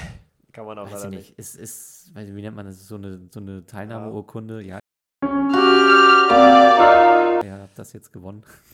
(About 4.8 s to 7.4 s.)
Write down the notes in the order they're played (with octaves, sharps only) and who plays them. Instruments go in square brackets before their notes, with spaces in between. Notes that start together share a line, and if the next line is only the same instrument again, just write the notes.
[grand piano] C#4
[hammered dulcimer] F#4 [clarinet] G4 [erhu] F6
[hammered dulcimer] A#3 [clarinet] C4 [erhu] D5 [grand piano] D6
[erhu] D#4 [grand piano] F4 E6 [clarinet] F5